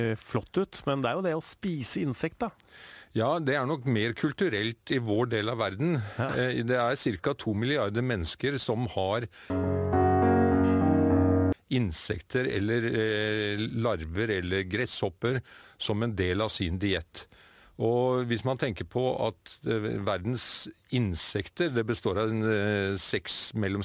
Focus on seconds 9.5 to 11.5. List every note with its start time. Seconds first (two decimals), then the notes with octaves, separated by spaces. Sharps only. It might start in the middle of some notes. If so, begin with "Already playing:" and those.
Already playing: F#2 G#4
9.64 C#3
9.93 F#2 F#4
10.22 C#3 A#3
10.52 F#2
10.81 D#3
11.10 F#2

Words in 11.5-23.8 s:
insekter eller eh, larver eller gresshopper som en del av sin diett. Og hvis man tenker på at eh, verdens insekter det består av en, eh, mellom